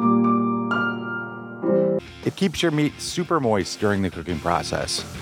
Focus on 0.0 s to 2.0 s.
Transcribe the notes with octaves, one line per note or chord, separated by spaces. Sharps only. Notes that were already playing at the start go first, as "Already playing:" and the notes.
Already playing: A#2 G3 A#3 D6
D6
F6
E3 G3 C4